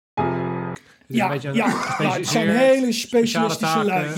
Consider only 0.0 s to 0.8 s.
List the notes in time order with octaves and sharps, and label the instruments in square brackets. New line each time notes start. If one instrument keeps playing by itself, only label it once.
[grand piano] F1 F2 C3 F3 G#4 G#5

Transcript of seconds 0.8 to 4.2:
Het is ja, een beetje een ja, ja, het zijn hele speciale specialistische lui. taken.